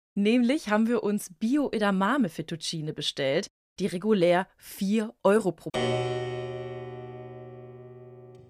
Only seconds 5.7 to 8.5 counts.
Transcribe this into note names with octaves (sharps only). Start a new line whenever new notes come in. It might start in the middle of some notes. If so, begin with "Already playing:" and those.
D#2 B2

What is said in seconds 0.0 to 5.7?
Nämlich haben wir uns Bio-Edamame Fettuccine bestellt, die regulär 4 Euro pro